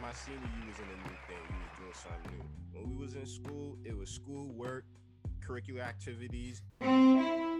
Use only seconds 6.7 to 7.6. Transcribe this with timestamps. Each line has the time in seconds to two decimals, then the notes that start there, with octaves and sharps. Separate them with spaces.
6.82 C4
7.18 E4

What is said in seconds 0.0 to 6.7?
I seen you, you was in a new thing. You was doing something new. When we was in school, it was school work, curricular activities,